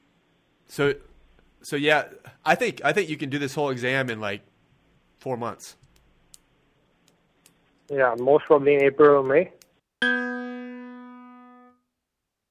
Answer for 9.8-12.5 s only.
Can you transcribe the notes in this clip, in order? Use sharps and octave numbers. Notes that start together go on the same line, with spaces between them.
B3 G6 G#6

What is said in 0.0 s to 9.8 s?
So, so yeah, I think I think you can do this whole exam in like four months. Yeah, most probably in April or May.